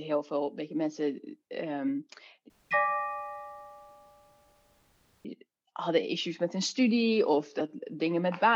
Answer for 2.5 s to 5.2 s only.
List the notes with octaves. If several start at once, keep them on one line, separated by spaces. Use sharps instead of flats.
D5 G#5 D6 A#6 B6 D#7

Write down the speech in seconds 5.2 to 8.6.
hadden issues met hun studie, of dat dingen met,